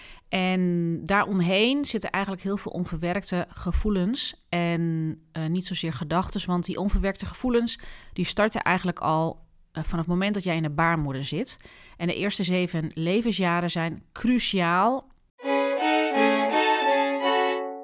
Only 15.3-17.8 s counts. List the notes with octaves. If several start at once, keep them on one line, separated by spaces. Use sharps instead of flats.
C#4 G#4 B4
D#4 A4 F#5
A3 C#4 G#4 G#5
D#4 F#4 A4 A5
C#4 G#4
C#4 F#4 A4 B5